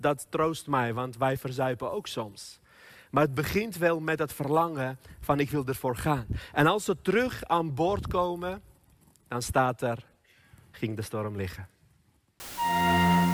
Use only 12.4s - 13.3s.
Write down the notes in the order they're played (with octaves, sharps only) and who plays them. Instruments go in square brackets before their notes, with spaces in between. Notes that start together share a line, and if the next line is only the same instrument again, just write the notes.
[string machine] F2 F5 [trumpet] A#5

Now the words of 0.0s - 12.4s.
dat troost mij, want wij verzuipen ook soms. Maar het begint wel met het verlangen van ik wil ervoor gaan. En als ze terug aan boord komen, dan staat er, ging de storm liggen.